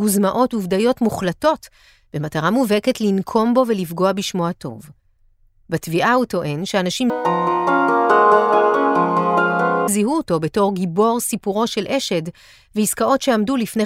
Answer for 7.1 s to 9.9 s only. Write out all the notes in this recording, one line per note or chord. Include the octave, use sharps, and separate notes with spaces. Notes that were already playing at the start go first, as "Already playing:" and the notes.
Already playing: B3 D#4
F3 A#5
F3
C#4 F5
A#3
G#3 F#5
G#3
F4 G#5
C#4
F3
F3
F4 F5
B3